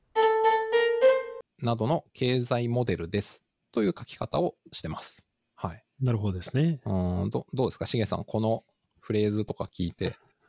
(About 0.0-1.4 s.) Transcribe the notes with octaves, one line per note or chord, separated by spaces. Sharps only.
A4
A4
A#4
C5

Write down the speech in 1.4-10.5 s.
などの経済モデルです。という書き方をしてます。はい。なるほどですね。うんどどうですか？しげさん、このフレーズとか聞いて、